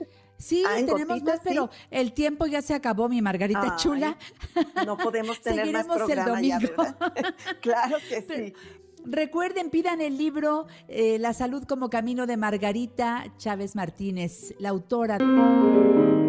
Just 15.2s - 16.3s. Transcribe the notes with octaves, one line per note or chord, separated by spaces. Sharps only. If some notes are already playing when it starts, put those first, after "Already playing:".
Already playing: C4
A#3
G#3
G3
G3
D#3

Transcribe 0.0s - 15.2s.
Sí, ah, tenemos más, pero el tiempo ya se acabó, mi Margarita chula. No podemos tener más programa ya, ¿verdad? claro que sí. Recuerden, pidan el libro eh, La salud como camino de Margarita Chávez Martínez, la autora